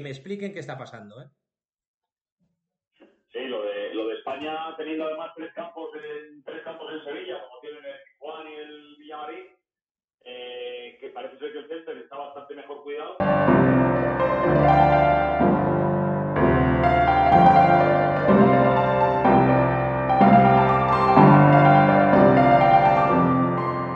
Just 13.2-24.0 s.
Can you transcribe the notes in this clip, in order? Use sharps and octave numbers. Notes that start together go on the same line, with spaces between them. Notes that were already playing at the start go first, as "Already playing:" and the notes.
Already playing: G1 F2 D5 G5 A5
C2 C3 F3
D5
C5
D2 D3 F3 D5
D5
F5
G5
A5
F5
G1 G2 F3
D2 C3 F3
F5
G5
F5
G1 F2 F3 G5
G5
F5
D5
D5
C2 C3 G3 C5
F5
D5
F5
A5
A5
C2 C3 F3 G5
D5
G5
C2 C3 G3 F5
F5
G5
A5
D6
A5
C6
G5
G1 G2 D3 F3 A5
F5
G5
D5
C2 C3 F3 D5
F5
F5
G5
G5
A5
D6
F2 C3 F3
C6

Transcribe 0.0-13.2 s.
me expliquen qué está pasando, ¿eh? Sí, lo de, lo de España teniendo además tres campos en, tres campos en Sevilla, como tienen el Juan y el Villamarín, eh, que parece ser que el césped está bastante mejor cuidado,